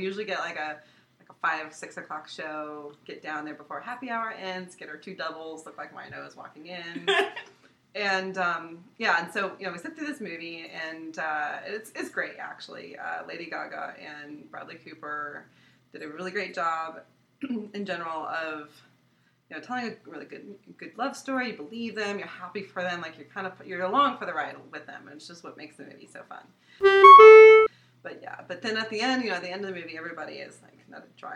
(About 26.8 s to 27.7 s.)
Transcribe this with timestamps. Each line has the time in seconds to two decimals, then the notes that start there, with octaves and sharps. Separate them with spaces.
26.83 G4
27.04 C#6
27.19 A4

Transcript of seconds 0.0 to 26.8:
usually get like a like a five six o'clock show. Get down there before happy hour ends. Get our two doubles. Look like my nose walking in. and um, yeah, and so you know we sit through this movie, and uh, it's it's great actually. Uh, Lady Gaga and Bradley Cooper did a really great job in general of you know telling a really good good love story. You believe them, you're happy for them, like you're kind of you're along for the ride with them, and it's just what makes the movie so fun.